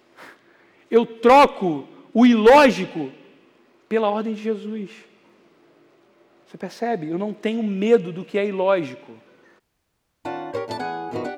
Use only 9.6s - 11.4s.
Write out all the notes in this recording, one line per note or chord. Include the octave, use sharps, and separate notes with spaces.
D#3 C#4 D4 F4 F#5 A5
G4 A#4 C5 C#5
F2 A3 D4 E4 A5
E3 G#4 F#5 G#5
E2 G2 D#3 F3 B3 F#4
D4 G4 F#5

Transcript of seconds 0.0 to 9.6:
eu troco o ilógico pela ordem de Jesus. Você percebe? Eu não tenho medo do que é ilógico.